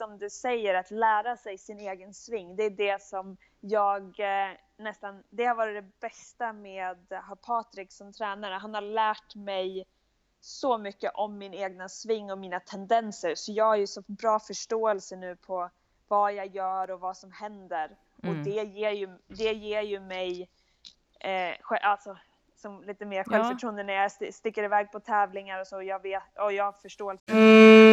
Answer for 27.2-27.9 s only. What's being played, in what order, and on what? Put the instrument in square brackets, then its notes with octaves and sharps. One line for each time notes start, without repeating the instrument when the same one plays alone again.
[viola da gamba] A3